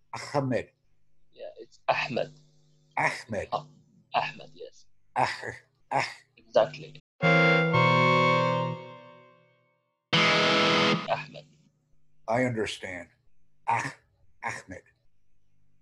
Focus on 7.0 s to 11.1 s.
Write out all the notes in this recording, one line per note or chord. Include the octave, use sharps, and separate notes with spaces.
E3 A#3 C4 C#5 F5
B2 C5 D5 A#5 C#6
E3 G#3